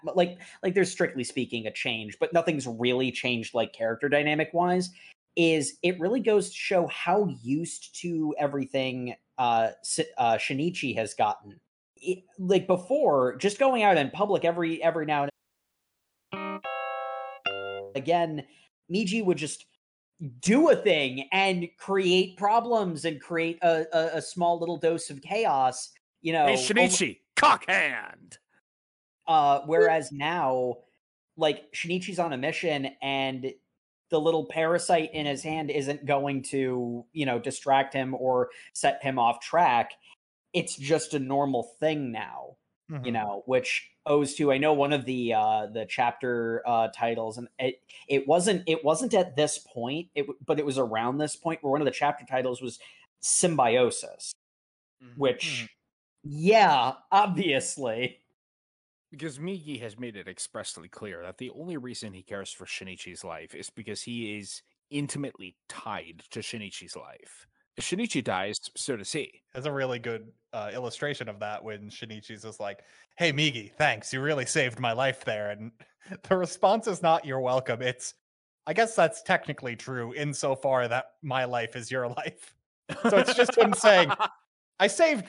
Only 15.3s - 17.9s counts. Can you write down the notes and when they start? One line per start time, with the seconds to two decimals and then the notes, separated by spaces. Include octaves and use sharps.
16.33 G3 D#4
16.64 C5 C#5 E5 G5
17.46 G2 F5 F6